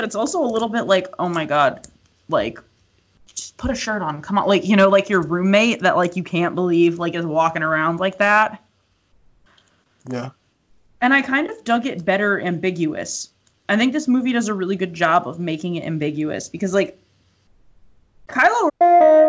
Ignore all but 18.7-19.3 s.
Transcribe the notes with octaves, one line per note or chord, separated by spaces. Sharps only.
F4
D#4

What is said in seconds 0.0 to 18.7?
it's also a little bit like, oh my god, like just put a shirt on. Come on, like you know, like your roommate that like you can't believe like is walking around like that. Yeah. And I kind of dug it better ambiguous. I think this movie does a really good job of making it ambiguous because like Kylo